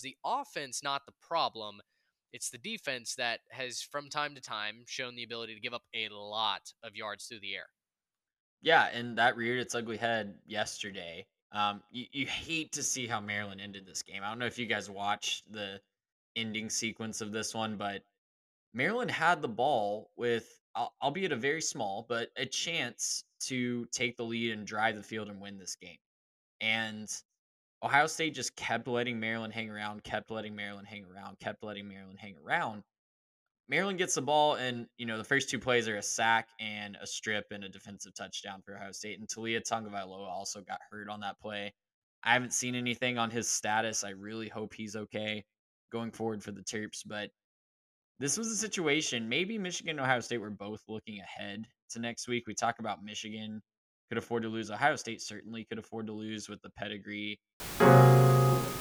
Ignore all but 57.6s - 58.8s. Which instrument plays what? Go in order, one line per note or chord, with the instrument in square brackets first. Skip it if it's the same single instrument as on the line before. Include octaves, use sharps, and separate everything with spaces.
[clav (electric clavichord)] C3 F#3 A#3 [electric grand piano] G#4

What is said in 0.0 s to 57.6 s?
The offense, not the problem. It's the defense that has, from time to time, shown the ability to give up a lot of yards through the air. Yeah, and that reared its ugly head yesterday. Um, you, you hate to see how Maryland ended this game. I don't know if you guys watched the ending sequence of this one, but Maryland had the ball with albeit a very small, but a chance to take the lead and drive the field and win this game. And Ohio State just kept letting Maryland hang around, kept letting Maryland hang around, kept letting Maryland hang around. Maryland gets the ball, and you know the first two plays are a sack and a strip and a defensive touchdown for Ohio State. And Taulia Tagovailoa also got hurt on that play. I haven't seen anything on his status. I really hope he's okay going forward for the Terps, but this was a situation. Maybe Michigan and Ohio State were both looking ahead to next week. We talk about Michigan could afford to lose. Ohio State certainly could afford to lose with the pedigree